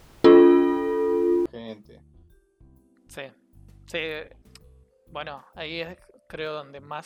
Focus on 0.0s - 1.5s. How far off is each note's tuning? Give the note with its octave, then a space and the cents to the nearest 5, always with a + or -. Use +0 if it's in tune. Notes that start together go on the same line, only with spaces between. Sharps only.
C#4 +40 F4 +0 A4 +0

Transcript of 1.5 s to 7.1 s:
gente. Sí. Sí. Bueno, ahí es creo donde más